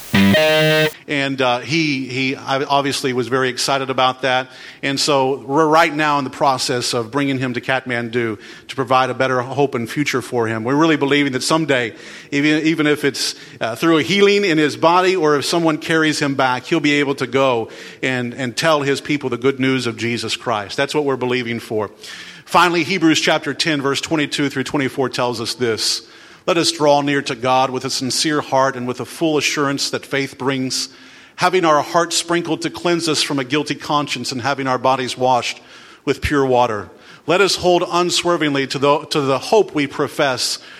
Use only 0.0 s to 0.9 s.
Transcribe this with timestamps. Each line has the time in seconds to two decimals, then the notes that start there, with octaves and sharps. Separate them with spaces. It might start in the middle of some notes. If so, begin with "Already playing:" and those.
0.14 G2 G3
0.34 A#4 D#5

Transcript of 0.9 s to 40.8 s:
And uh, he, he obviously was very excited about that. And so we're right now in the process of bringing him to Kathmandu to provide a better hope and future for him. We're really believing that someday, even, even if it's uh, through a healing in his body or if someone carries him back, he'll be able to go and, and tell his people the good news of Jesus Christ. That's what we're believing for. Finally, Hebrews chapter 10, verse 22 through 24 tells us this. Let us draw near to God with a sincere heart and with a full assurance that faith brings, having our hearts sprinkled to cleanse us from a guilty conscience and having our bodies washed with pure water. Let us hold unswervingly to the, to the hope we profess,